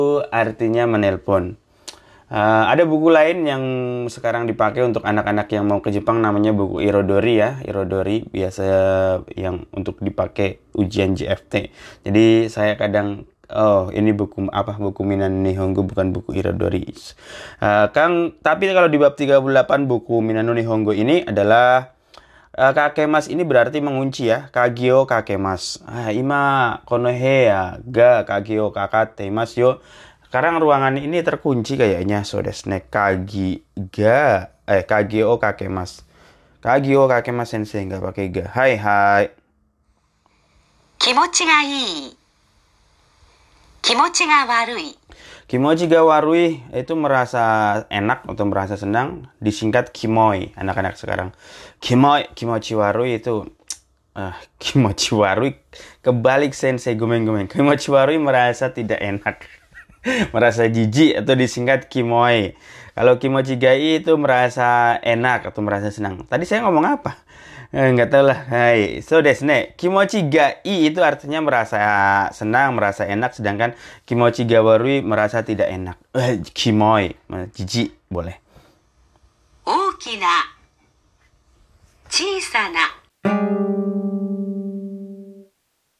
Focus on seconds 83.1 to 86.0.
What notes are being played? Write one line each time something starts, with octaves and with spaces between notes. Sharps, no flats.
G3 G#3 G4 G#4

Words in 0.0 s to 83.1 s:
artinya menelpon. Eh, ada buku lain yang sekarang dipakai untuk anak-anak yang mau ke Jepang namanya buku Irodori ya. Irodori biasa yang untuk dipakai ujian JFT. Jadi saya kadang Oh, ini buku apa? Buku Minan Nihongo bukan buku Irodori. Eh, Kang, tapi kalau di bab 38 buku Minano Nihongo ini adalah Eh, uh, kakemas ini berarti mengunci ya. Kagyo kakemas. Ah, ima konohe ya. Ga kagio kakate mas yo. Sekarang ruangan ini terkunci kayaknya. So desne kagi ga. Eh kagyo kakemas. Kagyo kakemas sensei nggak pakai ga. Hai hai. Kimochi ga ii. Kimochi ga warui. Kimochi Gawarui itu merasa enak atau merasa senang disingkat kimoi anak-anak sekarang. Kimoi kimochi warui itu uh, kimochi warui kebalik sensei gomeng-gomeng. Kimochi warui merasa tidak enak. merasa jijik atau disingkat kimoi. Kalau kimochi gai itu merasa enak atau merasa senang. Tadi saya ngomong apa? Eh, nggak tahu lah. Hai. So des, ne, kimochi ga i itu artinya merasa senang, merasa enak, sedangkan kimochi ga warui merasa tidak enak. Eh, kimoi, jijik, boleh. Okina, chisana.